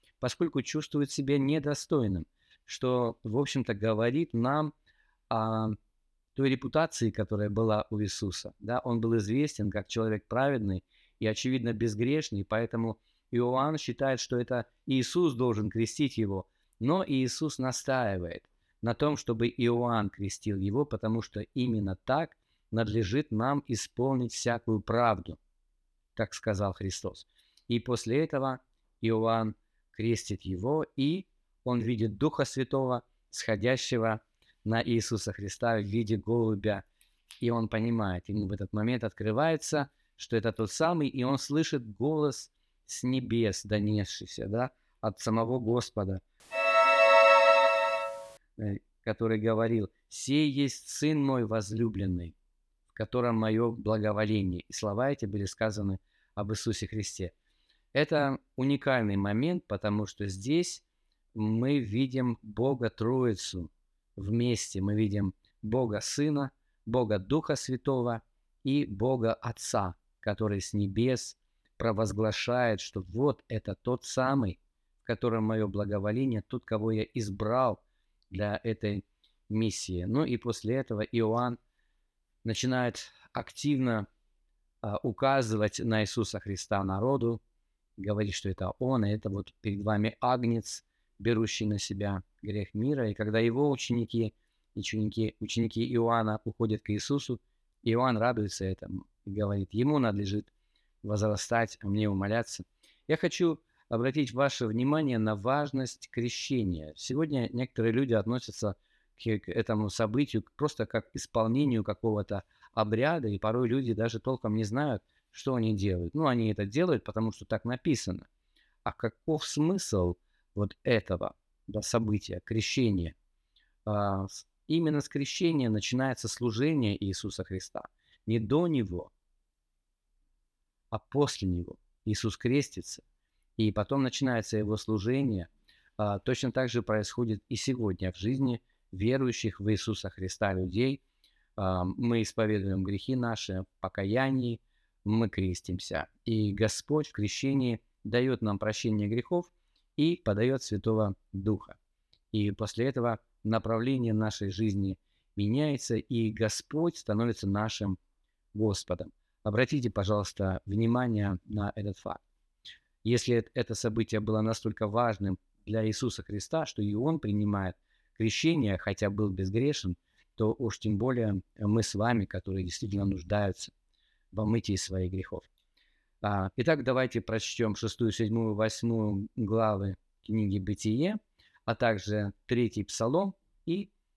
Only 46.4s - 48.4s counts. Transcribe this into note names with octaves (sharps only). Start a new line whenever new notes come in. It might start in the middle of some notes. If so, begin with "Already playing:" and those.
C#5 E5 A#5 E6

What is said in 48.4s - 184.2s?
э, который говорил, «Сей есть Сын мой возлюбленный, в котором мое благоволение». И слова эти были сказаны об Иисусе Христе. Это уникальный момент, потому что здесь мы видим Бога Троицу вместе. Мы видим Бога Сына, Бога Духа Святого и Бога Отца, который с небес провозглашает, что вот это тот самый, котором мое благоволение, тот, кого я избрал для этой миссии. Ну и после этого Иоанн начинает активно а, указывать на Иисуса Христа народу, говорит, что это Он, и это вот перед вами Агнец, берущий на себя грех мира. И когда его ученики, ученики, ученики Иоанна уходят к Иисусу, Иоанн радуется этому и говорит, ему надлежит возрастать, а мне умоляться. Я хочу обратить ваше внимание на важность крещения. Сегодня некоторые люди относятся к этому событию просто как исполнению какого-то обряда, и порой люди даже толком не знают, что они делают. Ну, они это делают, потому что так написано. А каков смысл вот этого да, события, крещения? А, именно с крещения начинается служение Иисуса Христа. Не до Него, а после Него. Иисус крестится, и потом начинается Его служение. А, точно так же происходит и сегодня в жизни верующих в Иисуса Христа людей. А, мы исповедуем грехи наши, покаяние, мы крестимся. И Господь в крещении дает нам прощение грехов и подает Святого Духа. И после этого направление нашей жизни меняется, и Господь становится нашим Господом. Обратите, пожалуйста, внимание на этот факт. Если это событие было настолько важным для Иисуса Христа, что и Он принимает крещение, хотя был безгрешен, то уж тем более мы с вами, которые действительно нуждаются в омытии своих грехов. А, итак, давайте прочтем 6, 7, 8 главы книги «Бытие», а также третий псалом и